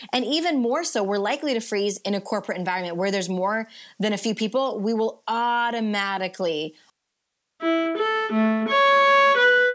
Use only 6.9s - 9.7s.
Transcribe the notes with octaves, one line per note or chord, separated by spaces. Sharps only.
E4
A4
A3
C#5
B4